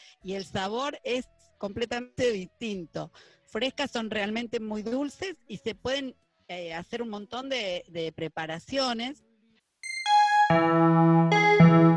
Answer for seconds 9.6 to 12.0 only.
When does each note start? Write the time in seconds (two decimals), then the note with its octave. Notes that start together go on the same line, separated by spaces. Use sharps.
9.83 C7
10.06 G#5
10.50 E3
11.32 G#4
11.60 E3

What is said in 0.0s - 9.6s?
y el sabor es completamente distinto. Frescas son realmente muy dulces y se pueden eh, hacer un montón de, de preparaciones.